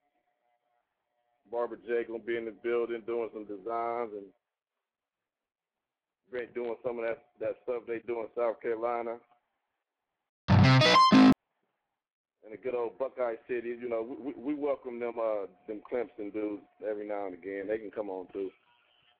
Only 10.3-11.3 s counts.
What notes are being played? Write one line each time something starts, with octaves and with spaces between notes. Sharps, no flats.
B1 G2
C3
D#4 B4
C6
G#3 C4